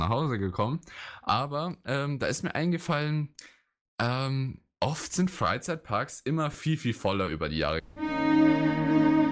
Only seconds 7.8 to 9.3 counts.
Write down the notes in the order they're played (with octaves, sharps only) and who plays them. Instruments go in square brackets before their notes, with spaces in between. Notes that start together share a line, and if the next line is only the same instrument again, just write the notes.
[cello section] D#3 A#3 C#4 D#4
D#4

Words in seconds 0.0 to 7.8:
nach Hause gekommen. Aber ähm, da ist mir eingefallen, ähm, oft sind Freizeitparks immer viel, viel voller über die Jahre